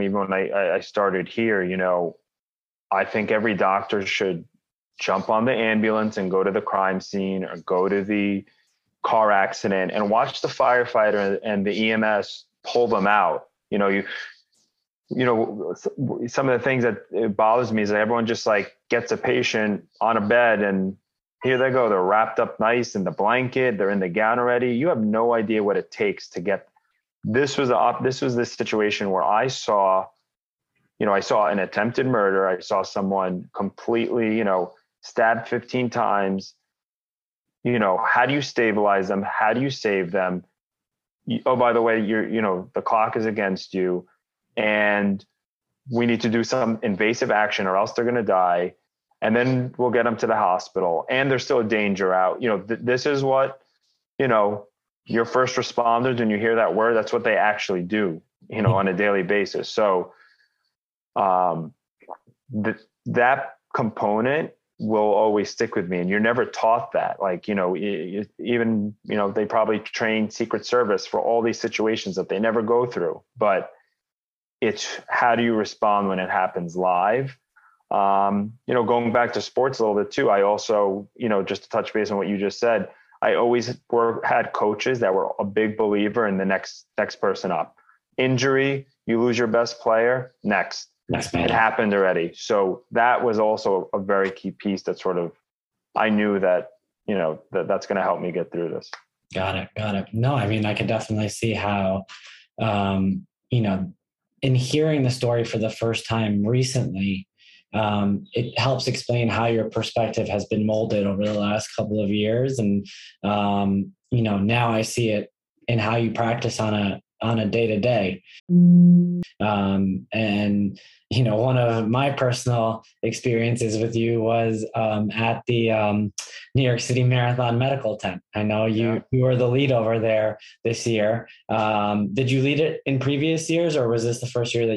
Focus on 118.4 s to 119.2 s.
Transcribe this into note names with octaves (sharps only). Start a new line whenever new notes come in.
F3